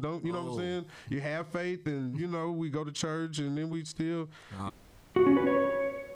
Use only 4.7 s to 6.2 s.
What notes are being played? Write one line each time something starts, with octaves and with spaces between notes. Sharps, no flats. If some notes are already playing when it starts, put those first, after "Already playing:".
F#4
C#4
B4
C#5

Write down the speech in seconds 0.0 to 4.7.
Don't you know what I'm oh. saying? You have faith, and you know we go to church, and then we still you uh-huh.